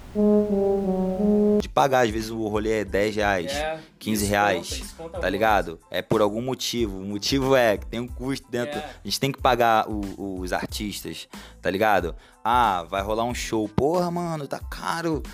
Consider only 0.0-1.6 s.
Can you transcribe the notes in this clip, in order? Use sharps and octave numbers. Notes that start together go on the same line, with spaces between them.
G#3
G3
F#3
G#3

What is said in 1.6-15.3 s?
De pagar, às vezes o rolê é 10 reais. É, 15 isso reais, Tá ligado? É por algum motivo. O motivo é que tem um custo dentro. É. A gente tem que pagar o- os artistas, tá ligado? Ah, vai rolar um show. Porra, mano, tá caro.